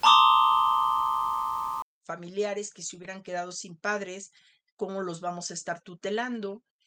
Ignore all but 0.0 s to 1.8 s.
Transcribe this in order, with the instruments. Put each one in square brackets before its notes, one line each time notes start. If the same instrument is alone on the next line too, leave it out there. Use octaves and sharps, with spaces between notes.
[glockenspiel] A5 A#5 C6 D6 D#6 G7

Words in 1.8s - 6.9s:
familiares que se hubieran quedado sin padres, cómo los vamos a estar tutelando,